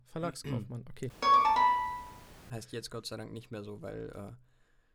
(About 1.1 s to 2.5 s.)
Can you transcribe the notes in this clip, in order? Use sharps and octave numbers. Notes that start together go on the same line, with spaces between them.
C#5
D6
A5
B5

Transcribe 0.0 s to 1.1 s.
Verlagskaufmann. Okay.